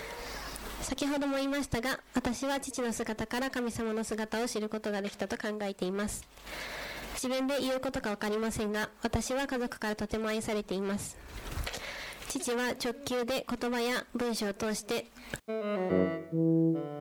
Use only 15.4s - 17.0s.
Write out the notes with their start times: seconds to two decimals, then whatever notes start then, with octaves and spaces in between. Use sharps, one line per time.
15.48 A3
15.62 G#3
15.76 F#3
15.90 F#2 E3
16.32 E3
16.74 D3